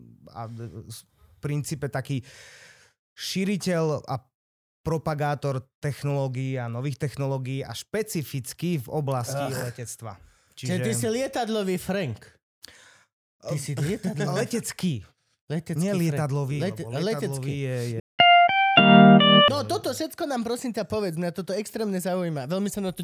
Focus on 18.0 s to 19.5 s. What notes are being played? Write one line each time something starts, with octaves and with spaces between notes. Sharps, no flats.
F5
G5
D#3 G3 A#3 D#4 F5
D5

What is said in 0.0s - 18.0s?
a d- v princípe taký šíriteľ a propagátor technológií a nových technológií a špecificky v oblasti Ach. letectva. Čiže ty si lietadlový Frank. Ty si lietadlový. letecký, Letecký nie lietadlový. Lete, letecký. je, je...